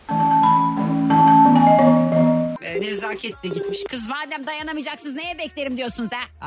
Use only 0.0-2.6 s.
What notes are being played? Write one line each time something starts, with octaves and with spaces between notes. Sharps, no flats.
E3 A3 C#4 A5
A5
A5
E3 A3 C#4 B5
E3 A3 C#4
E3 A3 C#4 A5
A5
E3 B3
G#5
D#5
E3 B3 C#5
E3 B3 D#5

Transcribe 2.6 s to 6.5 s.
E, nezaket de gitmiş. Kız madem dayanamayacaksınız neye beklerim diyorsunuz ha?